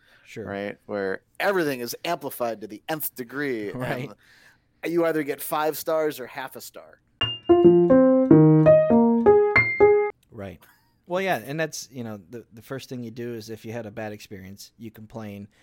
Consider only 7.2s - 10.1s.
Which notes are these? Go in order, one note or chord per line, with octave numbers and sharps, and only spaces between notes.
F7
F4
F3
C4
D#3
D#5
A#3
G#4
C7
G#4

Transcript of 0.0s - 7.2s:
sure, right, where everything is amplified to the nth degree, right. You either get five stars or half a star,